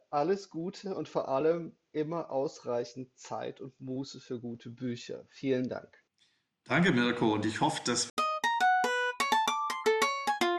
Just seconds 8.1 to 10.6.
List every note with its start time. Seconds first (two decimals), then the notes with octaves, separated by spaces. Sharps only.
8.18 D#5
8.44 A#5
8.60 F#5
8.84 B4
9.20 C#5
9.32 A5
9.48 D6
9.70 C6
9.86 A4
10.02 C#5
10.27 G#5
10.41 F4